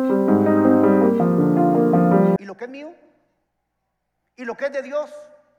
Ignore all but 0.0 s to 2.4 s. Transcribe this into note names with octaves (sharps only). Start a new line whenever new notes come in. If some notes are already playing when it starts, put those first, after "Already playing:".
Already playing: C4
G3
G#2
D#4
C4
G3
A#3
F3
D3
F4
A#3
F3
G3